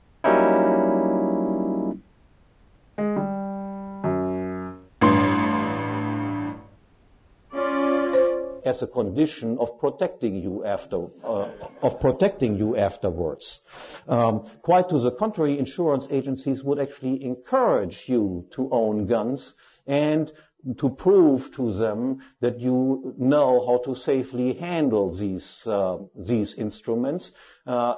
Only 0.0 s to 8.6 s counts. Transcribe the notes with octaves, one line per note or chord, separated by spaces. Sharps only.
F#3 G3 A#3 C#4 D#4 E4
G#3
G3
F#2
A1 G2 C6
C#4 F4 D5
C5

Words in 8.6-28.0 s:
as a condition of protecting you after, uh, of protecting you afterwards. Um, quite to the contrary, insurance agencies would actually encourage you to own guns and to prove to them that you know how to safely handle these uh, these instruments uh,